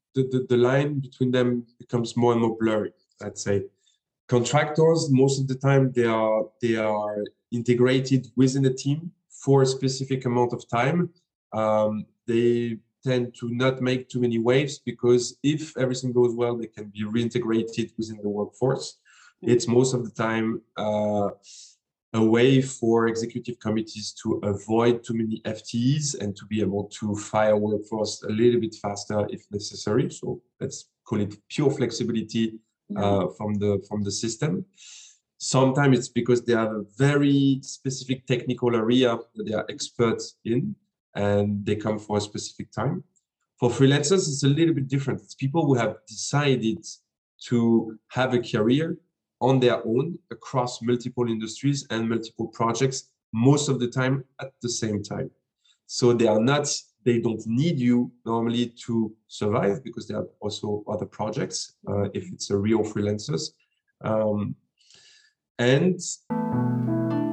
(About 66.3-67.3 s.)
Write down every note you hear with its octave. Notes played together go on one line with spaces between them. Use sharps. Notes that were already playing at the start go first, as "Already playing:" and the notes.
Already playing: E3 A3 B3
B2
E4
D4